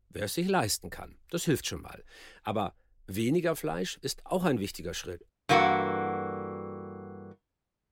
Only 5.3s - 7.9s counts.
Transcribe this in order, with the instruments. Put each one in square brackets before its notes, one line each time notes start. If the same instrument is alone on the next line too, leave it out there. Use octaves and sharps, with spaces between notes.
[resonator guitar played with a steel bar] G2 E3 A#3 F#4 A4 F#5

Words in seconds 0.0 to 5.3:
wer es sich leisten kann. Das hilft schon mal. Aber weniger Fleisch ist auch ein wichtiger Schritt.